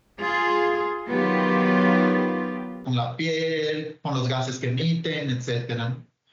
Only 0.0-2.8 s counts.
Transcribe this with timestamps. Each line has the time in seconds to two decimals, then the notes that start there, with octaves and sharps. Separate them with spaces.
0.20 F4 G#4
1.09 D#3 F#3 B3 F4 G4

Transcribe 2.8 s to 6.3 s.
con la piel, con los gases que emiten, etc.